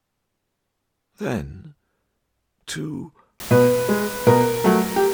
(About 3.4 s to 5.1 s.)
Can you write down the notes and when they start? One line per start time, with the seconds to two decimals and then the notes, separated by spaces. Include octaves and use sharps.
3.51 B2 B4
3.89 G#3
4.27 B2 A#4
4.64 F#3 A3
4.96 G4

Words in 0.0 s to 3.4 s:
Then two